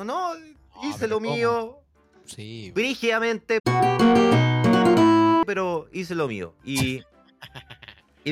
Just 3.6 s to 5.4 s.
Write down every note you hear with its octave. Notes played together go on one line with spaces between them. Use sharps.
B2 F#4
G4
F#3 A#3 F#4
G4
B2 D#4
F#3 A#3
F#4
F4
A2 E4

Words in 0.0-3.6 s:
No, hice pero lo mío, Sí. brígidamente,